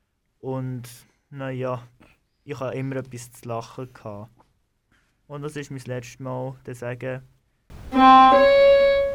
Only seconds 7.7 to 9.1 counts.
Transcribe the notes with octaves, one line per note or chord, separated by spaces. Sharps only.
C4
C#5